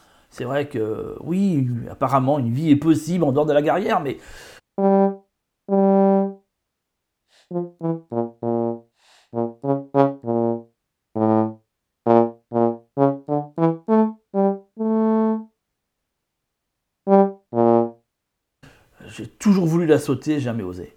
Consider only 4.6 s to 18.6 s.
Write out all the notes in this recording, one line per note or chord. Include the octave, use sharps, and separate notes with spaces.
G3
G3
F3
E3
A#2
A#2
A#2
C#3
C#3
A#2
A2
A#2
A#2
C#3
D3
E3
A3
G3
A3
G3
A#2